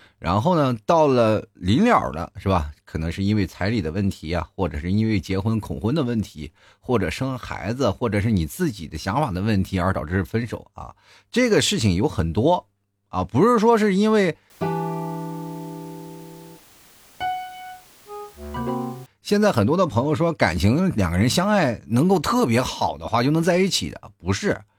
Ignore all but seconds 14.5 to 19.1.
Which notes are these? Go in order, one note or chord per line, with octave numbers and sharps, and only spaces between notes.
E3 D4 G4 E5 G#5
F#5
G#4
D2
C3 A#3 F#5 B5 D6 G6
C4 F#4 C5 B5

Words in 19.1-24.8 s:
现在很多的朋友说，感情两个人相爱能够特别好的话就能在一起的，不是